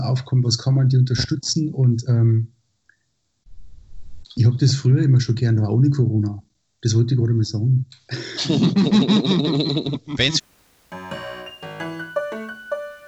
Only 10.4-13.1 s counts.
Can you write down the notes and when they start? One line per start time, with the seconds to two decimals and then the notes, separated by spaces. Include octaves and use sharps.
10.92 F#2
11.11 B1
11.46 F7
11.63 G#1
11.80 E3
11.99 F#6
12.16 D5
12.32 A3
12.49 F#6
12.72 D5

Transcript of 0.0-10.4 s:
aufkommt, was kann man die unterstützen und ähm, ich habe das früher immer schon gern, war ohne Corona. Das wollte ich gerade mal sagen. Bands